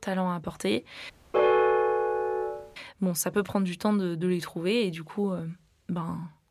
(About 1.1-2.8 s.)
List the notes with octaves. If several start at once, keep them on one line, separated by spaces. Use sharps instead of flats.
F#4 A4 B4 D5 G#5